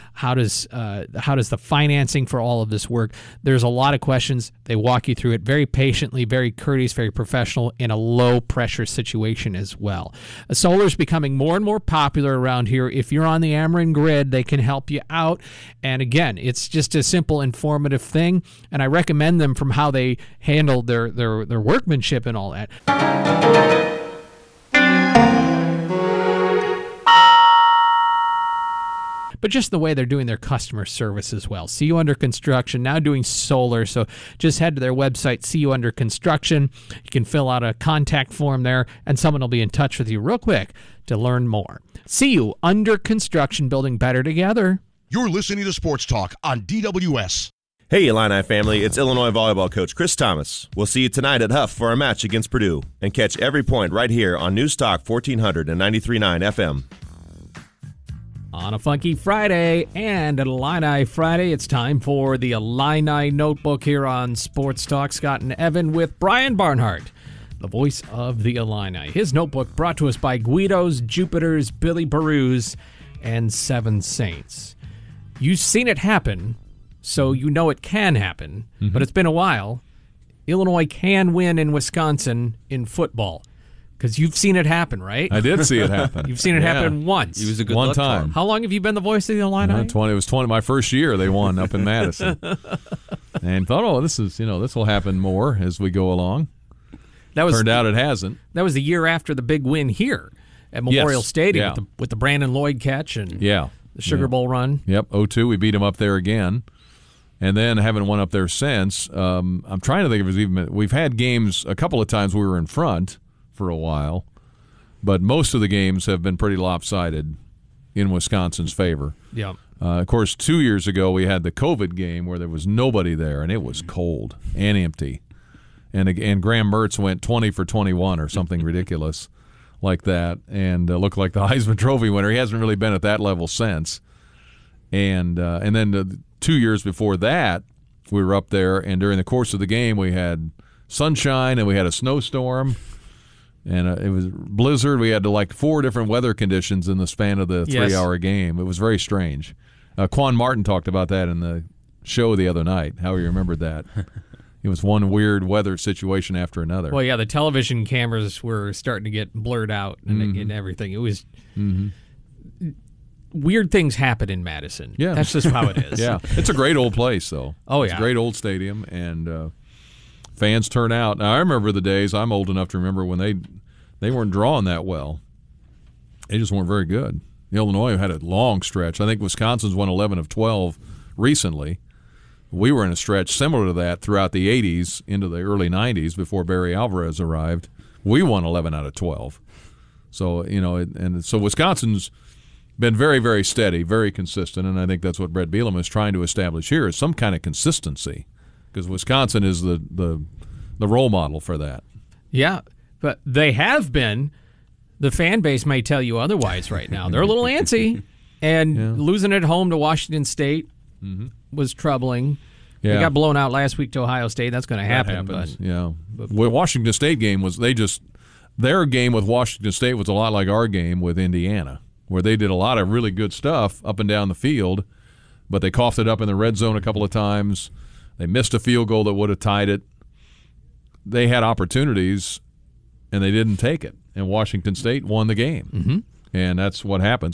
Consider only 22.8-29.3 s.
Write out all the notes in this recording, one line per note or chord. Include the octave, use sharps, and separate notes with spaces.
C#4 D4 G4
C#3 G3 D#4 E4
E3 G3 D4
B2 D3 G#3 A#3 C4
F#3 C4 D#4 F4 C5 D#5
E4 B4 D#5
F#3 C4 D4 G#5 G#6
E3 A#3
F#3 F#4 G#4 A#4
A#5 C#6 E6 F6 A#6 F#7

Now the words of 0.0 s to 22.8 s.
How does uh, how does the financing for all of this work? There's a lot of questions. They walk you through it very patiently, very courteous, very professional in a low pressure situation as well. Uh, solar is becoming more and more popular around here. If you're on the Ameren grid, they can help you out. And again, it's just a simple, informative thing. And I recommend them from how they handle their their their workmanship and all that,